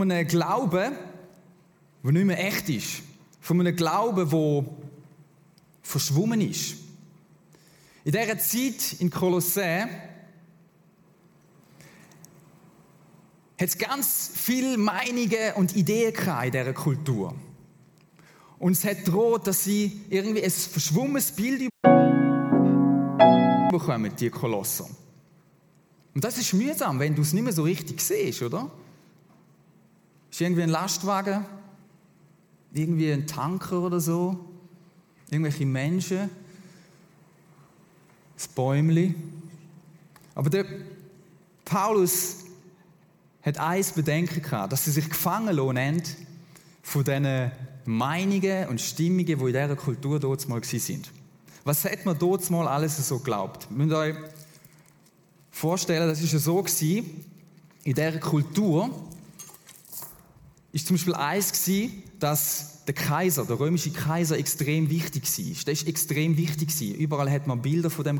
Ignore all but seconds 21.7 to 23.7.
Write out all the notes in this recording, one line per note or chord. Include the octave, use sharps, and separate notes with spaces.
C#3 E3 B3 C#5 F#5
C#3 F#3 B3
B2 F#3 B3 E5 G#5